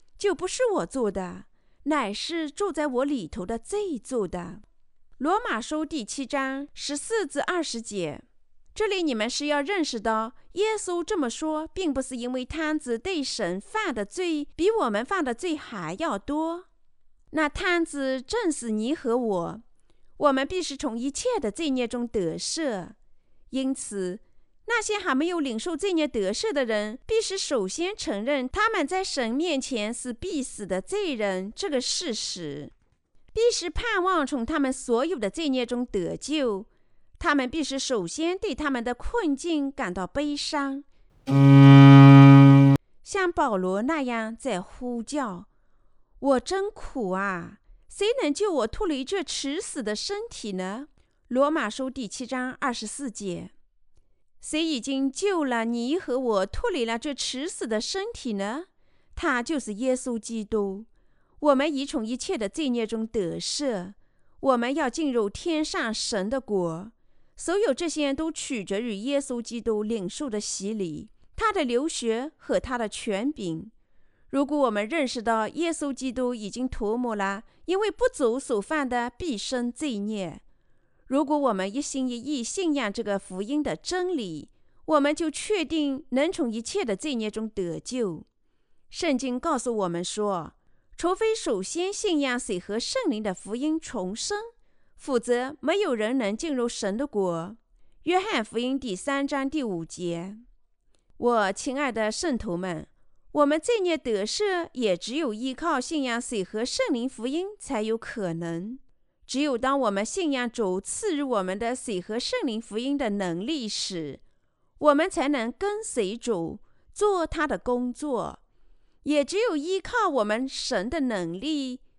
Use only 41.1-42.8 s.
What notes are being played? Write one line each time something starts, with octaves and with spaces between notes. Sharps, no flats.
C#3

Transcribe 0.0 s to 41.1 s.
就不是我做的。乃是住在我里头的罪做的。罗马书第七章十四至二十节，这里你们是要认识到，耶稣这么说，并不是因为摊子对神犯的罪比我们犯的罪还要多。那摊子正是你和我，我们必须从一切的罪孽中得赦。因此。那些还没有领受罪孽得赦的人，必须首先承认他们在神面前是必死的罪人这个事实，必须盼望从他们所有的罪孽中得救。他们必须首先对他们的困境感到悲伤，